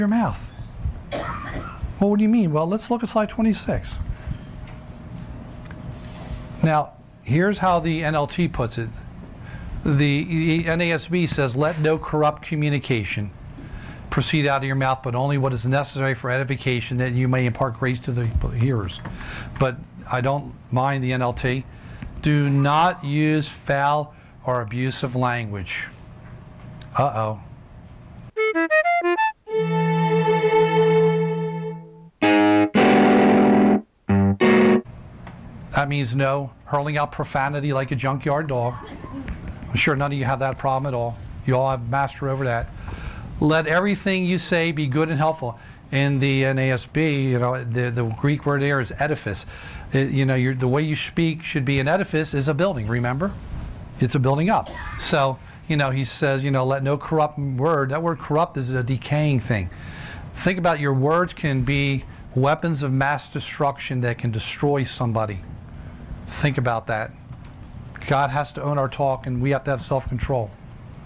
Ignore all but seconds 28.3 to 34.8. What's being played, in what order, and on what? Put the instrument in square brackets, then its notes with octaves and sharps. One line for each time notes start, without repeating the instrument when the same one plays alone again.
[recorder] A4
E4
D#5
F5
F4
A5
[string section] E3 A4
[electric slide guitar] D#4 G#4
G#3 A3 B3 D4 F#4 G4
G2
G#3 A#3 F#4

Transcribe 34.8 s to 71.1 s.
That means no hurling out profanity like a junkyard dog. I'm sure none of you have that problem at all. You all have mastered over that. Let everything you say be good and helpful. In the NASB, you know, the, the Greek word there is edifice. It- you know, the way you speak should be an edifice is a building, remember? It's a building up. So, you know, he says, you know, let no corrupt word, that word corrupt is a decaying thing. Think about your words can be weapons of mass destruction that can destroy somebody. Think about that. God has to own our talk and we have to have self control.